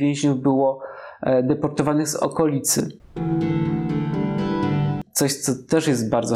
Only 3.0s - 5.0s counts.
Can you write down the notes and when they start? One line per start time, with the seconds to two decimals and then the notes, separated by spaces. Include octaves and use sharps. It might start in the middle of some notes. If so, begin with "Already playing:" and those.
3.16 D2 E3
3.41 D3 A3
3.65 D2
3.89 D3 A3
4.13 D3 G3
4.38 A3 E4 B4
4.63 D3